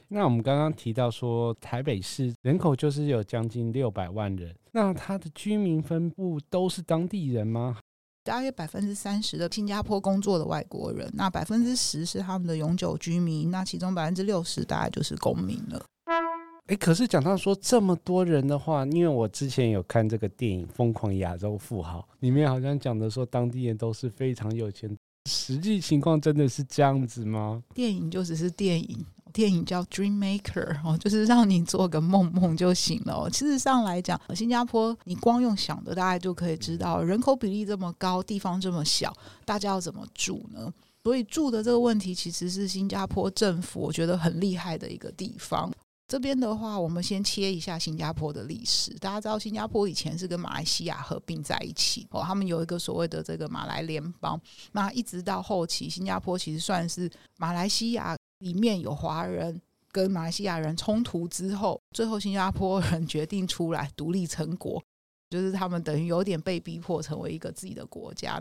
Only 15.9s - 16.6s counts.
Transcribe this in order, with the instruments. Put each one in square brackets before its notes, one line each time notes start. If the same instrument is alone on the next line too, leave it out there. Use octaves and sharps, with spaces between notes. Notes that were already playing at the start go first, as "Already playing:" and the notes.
[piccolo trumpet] E4